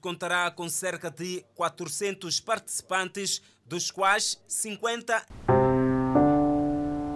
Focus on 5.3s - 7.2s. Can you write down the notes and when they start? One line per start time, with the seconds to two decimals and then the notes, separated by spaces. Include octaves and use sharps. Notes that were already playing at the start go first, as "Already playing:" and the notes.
5.48 C3 C4
6.15 D3 D4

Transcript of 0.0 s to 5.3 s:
contará com cerca de 400 participantes, dos quais 50